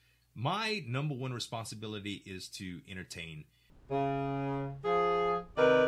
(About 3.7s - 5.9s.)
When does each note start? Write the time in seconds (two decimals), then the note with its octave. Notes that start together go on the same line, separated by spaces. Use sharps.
3.91 C#3
4.83 F3 G#4
5.56 C3 D#3 A#4 B4 D5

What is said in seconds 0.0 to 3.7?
My number one responsibility is to entertain